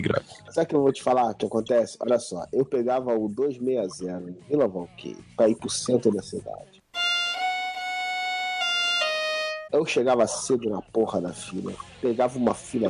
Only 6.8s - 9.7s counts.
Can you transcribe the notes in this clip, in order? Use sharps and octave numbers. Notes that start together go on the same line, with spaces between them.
F5
F#5
F#5
F5
D#5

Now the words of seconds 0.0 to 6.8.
e grávidos. Sabe o que eu vou te falar o que acontece? Olha só, eu pegava o 260 em Vila Valqueire pra ir pro centro da cidade.